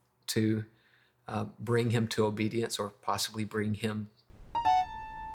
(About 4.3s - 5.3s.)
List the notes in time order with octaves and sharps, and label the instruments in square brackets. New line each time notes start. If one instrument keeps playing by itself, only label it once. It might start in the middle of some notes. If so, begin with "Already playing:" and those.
[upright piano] A#5
[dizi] F#5 [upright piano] A5